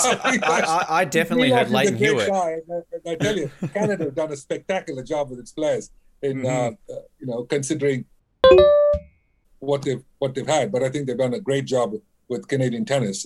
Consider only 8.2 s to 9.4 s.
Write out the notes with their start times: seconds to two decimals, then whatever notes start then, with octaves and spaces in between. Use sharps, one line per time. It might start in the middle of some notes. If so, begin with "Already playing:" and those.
8.44 C5
8.51 F#4
8.58 D5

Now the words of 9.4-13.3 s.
what they've what they've had. But I think they've done a great job with Canadian tennis.